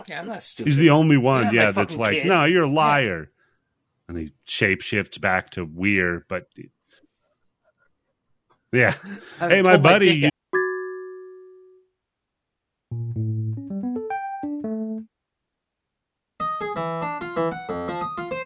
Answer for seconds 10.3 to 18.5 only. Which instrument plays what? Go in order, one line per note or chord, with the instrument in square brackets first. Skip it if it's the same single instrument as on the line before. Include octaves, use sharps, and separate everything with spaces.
[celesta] F#4 D6 G#6 A6
[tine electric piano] A#2
A2
C#4
G3
B3
A4
G5
D4
A3
[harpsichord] D#5
G#4
E3
D4
F4
E3
F#5
F2
F3
D#6
F4
C5